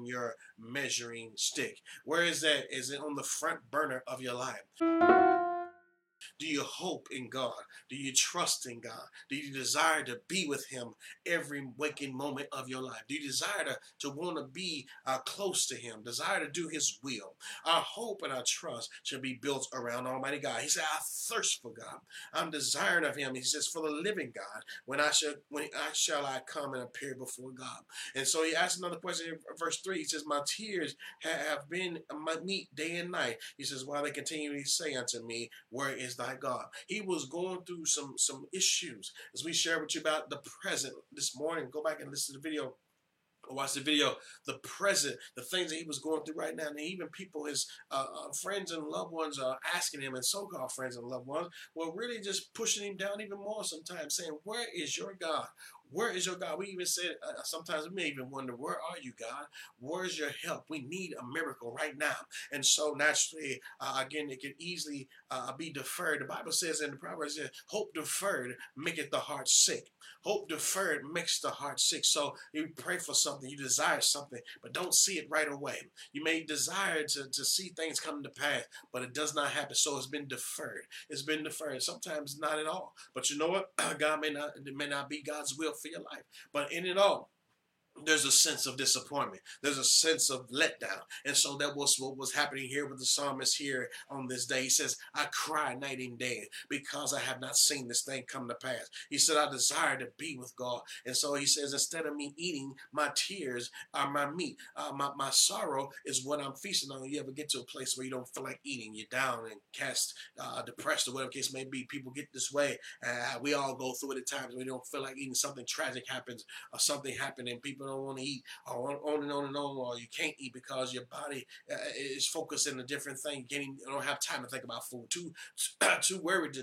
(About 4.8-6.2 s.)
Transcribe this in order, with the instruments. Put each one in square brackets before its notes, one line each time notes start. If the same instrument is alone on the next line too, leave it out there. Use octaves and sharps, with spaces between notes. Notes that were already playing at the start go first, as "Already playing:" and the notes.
Already playing: [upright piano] E4
F4
F#4
F4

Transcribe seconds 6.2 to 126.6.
Do you hope in God? Do you trust in God? Do you desire to be with Him every waking moment of your life? Do you desire to, to want to be uh, close to Him? Desire to do His will? Our hope and our trust should be built around Almighty God. He said, I thirst for God. I'm desiring of Him. He says, for the living God, when I should when I shall I come and appear before God? And so he asks another question in verse 3. He says, My tears have been my meat day and night. He says, While they continually say unto me, Where is thy God? He was going through some, some issues. As we share with you about the present this morning, go back and listen to the video watch the video, the present, the things that he was going through right now, and even people, his uh, uh, friends and loved ones are asking him, and so-called friends and loved ones, were really just pushing him down even more sometimes, saying, where is your God? Where is your God? We even said, uh, sometimes we may even wonder, where are you, God? Where's your help? We need a miracle right now. And so naturally, uh, again, it can easily uh, be deferred. The Bible says in the Proverbs, hope deferred maketh the heart sick. Hope deferred makes the heart sick. So you pray for something, you desire something, but don't see it right away. You may desire to, to see things come to pass, but it does not happen. So it's been deferred. It's been deferred. Sometimes not at all. But you know what? God may not, it may not be God's will for your life. But in it all, there's a sense of disappointment. There's a sense of letdown. And so that was what was happening here with the psalmist here on this day. He says, I cry night and day because I have not seen this thing come to pass. He said, I desire to be with God. And so he says, instead of me eating, my tears are my meat. Uh, my, my sorrow is what I'm feasting on. You ever get to a place where you don't feel like eating, you're down and cast, uh, depressed or whatever case may be. People get this way. Uh, we all go through it at times. We don't feel like eating. Something tragic happens or something happened and people don't want to eat, or on, and on and on, or you can't eat because your body uh, is focused in a different thing. Getting, you don't have time to think about food. Too, too worried to